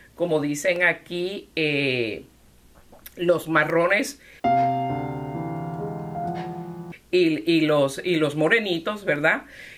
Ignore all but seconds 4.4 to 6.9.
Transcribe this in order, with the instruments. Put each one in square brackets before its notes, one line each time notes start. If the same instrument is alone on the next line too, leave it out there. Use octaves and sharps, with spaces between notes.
[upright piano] C3 F5
D2
E3
G#3
F5
F3 F#5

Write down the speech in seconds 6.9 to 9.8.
y, los, y los morenitos, ¿verdad?